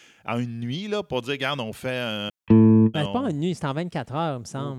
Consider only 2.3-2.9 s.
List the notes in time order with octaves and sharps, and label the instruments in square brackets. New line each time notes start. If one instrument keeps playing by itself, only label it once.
[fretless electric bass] A2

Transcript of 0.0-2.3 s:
en une nuit, là, pour dire Regarde, on fait un.